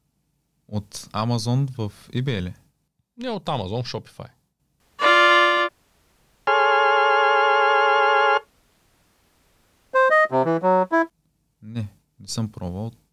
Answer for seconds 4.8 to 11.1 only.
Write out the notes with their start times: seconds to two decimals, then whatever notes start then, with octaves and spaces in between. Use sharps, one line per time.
5.00 F4 D5
6.47 G#4 A4 C#5 G#5 C6 F6
9.94 C5
10.10 D#5
10.31 C3
10.45 E3
10.62 F#3
10.92 E4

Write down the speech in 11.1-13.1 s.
Не, не съм пробвал,